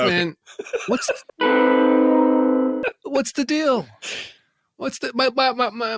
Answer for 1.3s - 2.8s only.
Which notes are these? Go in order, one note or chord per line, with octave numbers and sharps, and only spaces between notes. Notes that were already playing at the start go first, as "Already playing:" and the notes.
C4 D#4 A4 B4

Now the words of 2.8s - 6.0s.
what's the deal? What's the my my, my my